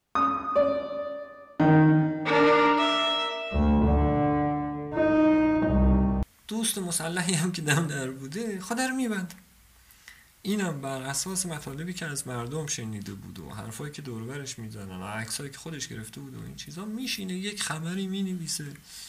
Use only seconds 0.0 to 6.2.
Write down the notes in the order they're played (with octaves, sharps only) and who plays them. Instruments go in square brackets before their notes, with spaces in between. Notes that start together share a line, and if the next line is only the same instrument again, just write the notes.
[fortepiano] D#6
D5
D#3
[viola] D4 A#4
E5
[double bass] D2
D3
D#4
C2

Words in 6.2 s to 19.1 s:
دوست مسلحی هم که دم در بوده خود در میبند. اینم بر اساس مطالبی که از مردم شنیده بود و حرفایی که دوربرش می‌زنن و عکسایی که خودش گرفته بود و این چیزا میشینه یک خبری می‌نویسه